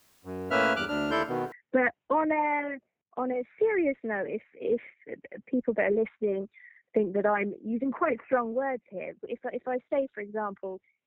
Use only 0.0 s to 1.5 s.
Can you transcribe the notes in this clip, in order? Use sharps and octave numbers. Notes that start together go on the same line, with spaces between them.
F#2
A2 A#3 C#4 B4 E5 F6
E2 G2 D6 F6 F#6
D2 D4 F6
D#2 E4 A4 D5 C6 G6
B2 D#3 B3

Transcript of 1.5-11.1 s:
But on a on a serious note, if if people that are listening think that I'm using quite strong words here, if if I say, for example,